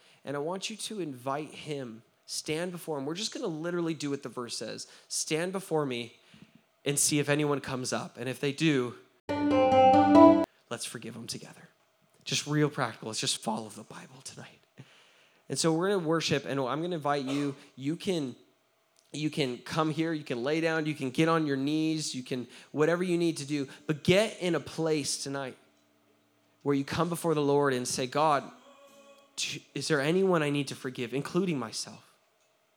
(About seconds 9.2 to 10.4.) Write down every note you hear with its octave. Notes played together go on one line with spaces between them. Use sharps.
D4
C4
C4
D4
E4